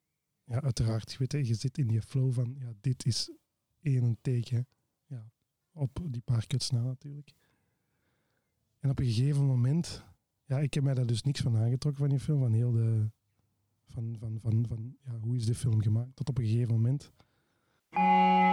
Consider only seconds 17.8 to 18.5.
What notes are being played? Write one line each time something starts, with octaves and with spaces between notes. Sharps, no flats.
F#3 G#5